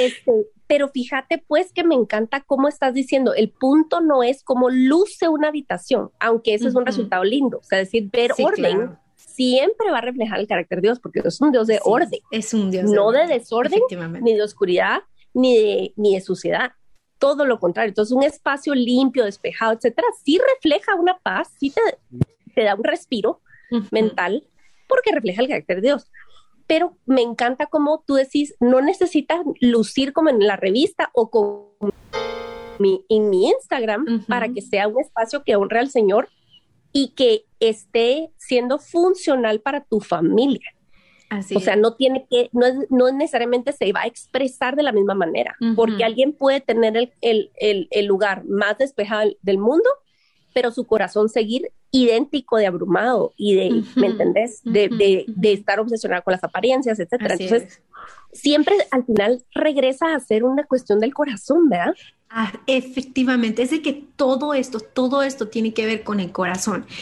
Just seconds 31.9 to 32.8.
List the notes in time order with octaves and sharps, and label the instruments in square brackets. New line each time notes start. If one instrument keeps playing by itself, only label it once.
[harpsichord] A#3 G#4 A4 C5 D#5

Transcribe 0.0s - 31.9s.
Este, pero fíjate pues que me encanta cómo estás diciendo, el punto no es cómo luce una habitación, aunque ese es un resultado lindo, o sea, decir, ver orden. Siempre va a reflejar el carácter de Dios, porque es un Dios de orden. Es un Dios no de, desorden, ni de oscuridad, ni de, ni de suciedad. Todo lo contrario. Entonces, un espacio limpio, despejado, etcétera, sí refleja una paz, sí te, te da un respiro mental, porque refleja el carácter de Dios pero me encanta como tú decís, no necesitas lucir como en la revista o con